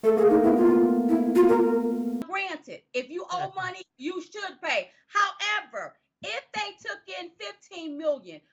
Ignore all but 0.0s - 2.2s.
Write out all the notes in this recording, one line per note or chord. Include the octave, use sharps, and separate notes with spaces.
A3 A4
A#3 G#4
D#4
B3 E4
F4
E4
F4
A#4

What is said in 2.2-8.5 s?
granted, if you owe money, you should pay. However, if they took in 15 million,